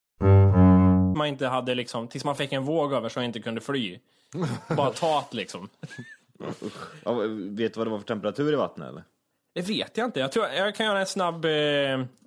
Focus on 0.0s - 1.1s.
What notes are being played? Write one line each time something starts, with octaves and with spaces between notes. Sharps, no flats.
G2
F#2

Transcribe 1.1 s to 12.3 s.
man inte hade liksom, tills man fick en våg över så man inte kunde fly. Bara tat liksom. Ja, vet du vad det var för temperatur i vattnet eller? Det vet jag inte. Jag, tror, jag kan göra en snabb eh,